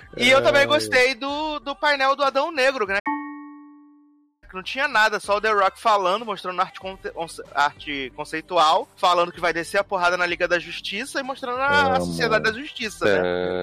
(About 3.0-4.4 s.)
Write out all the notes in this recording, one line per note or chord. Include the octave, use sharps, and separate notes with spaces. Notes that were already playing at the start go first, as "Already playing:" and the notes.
D4 A5 C#6 A#6 C#7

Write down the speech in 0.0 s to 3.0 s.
E eu também gostei do, do painel do Adão Negro, né?